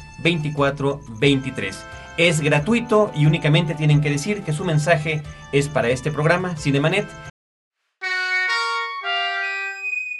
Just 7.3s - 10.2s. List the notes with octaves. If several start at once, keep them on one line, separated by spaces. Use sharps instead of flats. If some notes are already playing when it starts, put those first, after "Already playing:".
F#4 C#7
A#4 C#6
G4 F5
D#7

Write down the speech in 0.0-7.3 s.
2423. Es gratuito y únicamente tienen que decir que su mensaje es para este programa, Cinemanet,